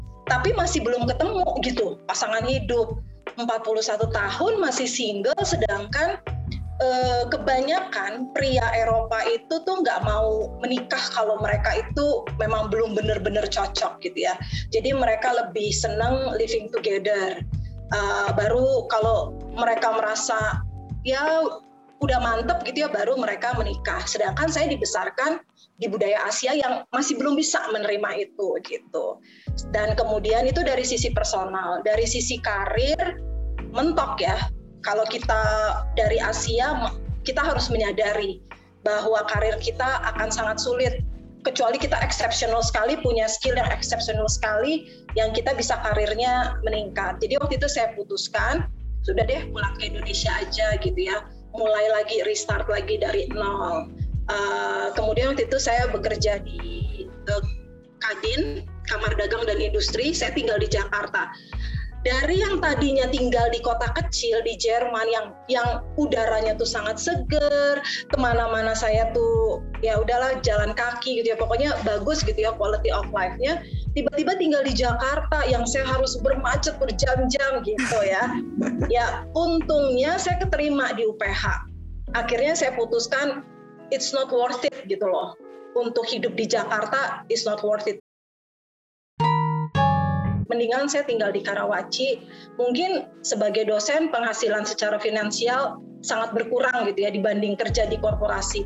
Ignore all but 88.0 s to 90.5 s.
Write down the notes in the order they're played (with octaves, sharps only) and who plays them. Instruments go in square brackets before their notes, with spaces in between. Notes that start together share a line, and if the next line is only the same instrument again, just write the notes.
[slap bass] D#3 [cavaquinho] A#4 B5
[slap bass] F#2 D3 E3 [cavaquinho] C#5 D5 G#5
[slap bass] A#1 G2 D#3